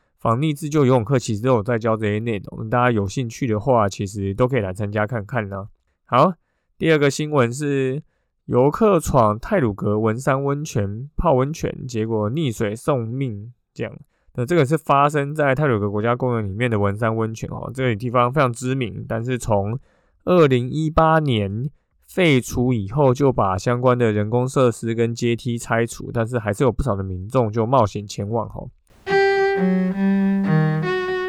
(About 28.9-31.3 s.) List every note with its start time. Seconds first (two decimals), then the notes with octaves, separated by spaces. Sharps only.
29.07 G4
29.56 F#3
29.95 G3
30.44 D#3
30.86 F#4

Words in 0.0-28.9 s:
防溺自救游泳课其实都有在教这些内容，大家有兴趣的话，其实都可以来参加看看呢。好，第二个新闻是游客闯泰鲁格文山温泉泡温泉，结果溺水送命，这样。那这个是发生在泰鲁格国家公园里面的文山温泉哦，这个地方非常知名，但是从二零一八年废除以后，就把相关的人工设施跟阶梯拆除，但是还是有不少的民众就冒险前往哦。